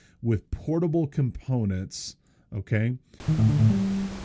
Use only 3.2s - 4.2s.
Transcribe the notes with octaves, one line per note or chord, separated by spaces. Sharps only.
D#3
A2
D3
A2
G3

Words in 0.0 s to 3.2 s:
with portable components. Okay